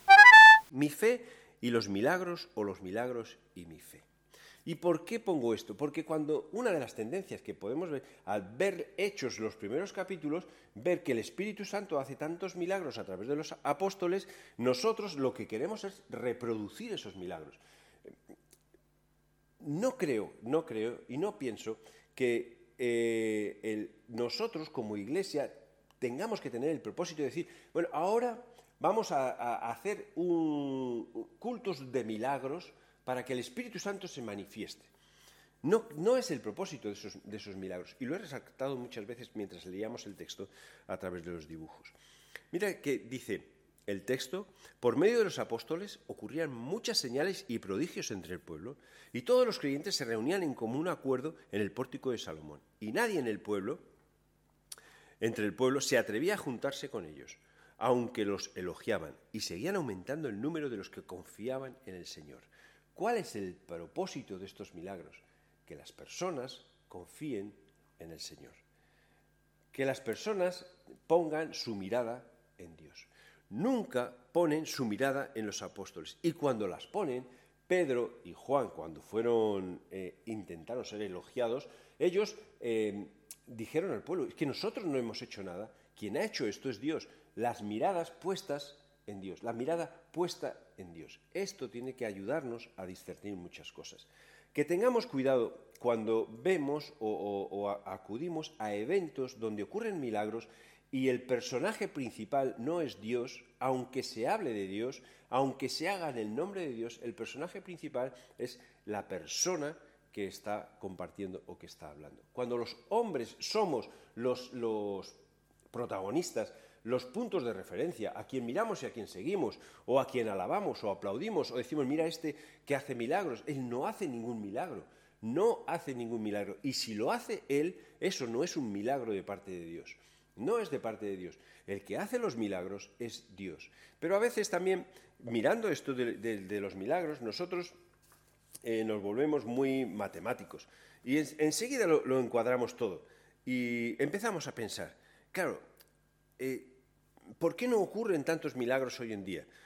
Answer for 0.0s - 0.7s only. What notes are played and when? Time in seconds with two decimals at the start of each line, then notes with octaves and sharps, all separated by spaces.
0.09 G5
0.17 G#5
0.24 B5
0.32 A5